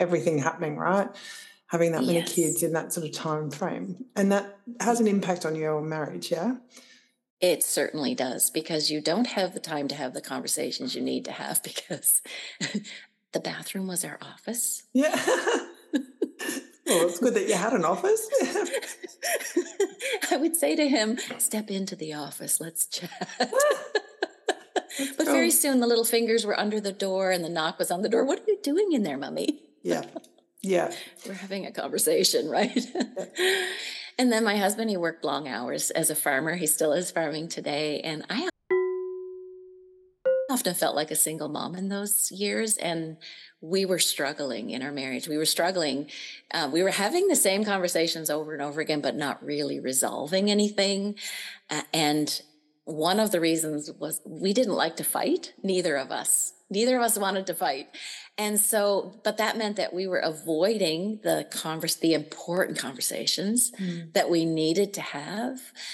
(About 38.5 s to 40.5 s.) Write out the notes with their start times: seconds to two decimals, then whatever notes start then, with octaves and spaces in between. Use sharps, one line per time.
38.71 F#4
40.25 C5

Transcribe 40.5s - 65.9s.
often felt like a single mom in those years. And we were struggling in our marriage. We were struggling. Uh, we were having the same conversations over and over again, but not really resolving anything. Uh, and one of the reasons was we didn't like to fight. Neither of us. Neither of us wanted to fight. And so, but that meant that we were avoiding the converse, the important conversations mm. that we needed to have